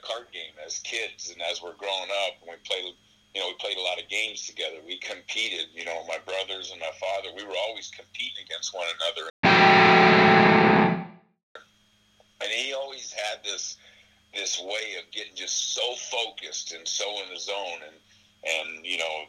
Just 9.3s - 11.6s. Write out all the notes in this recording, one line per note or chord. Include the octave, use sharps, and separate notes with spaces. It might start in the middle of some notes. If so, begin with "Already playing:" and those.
F3 G#3 A3 F#4 G5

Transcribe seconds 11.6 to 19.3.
and, and he always had this this way of getting just so focused and so in the zone and and you know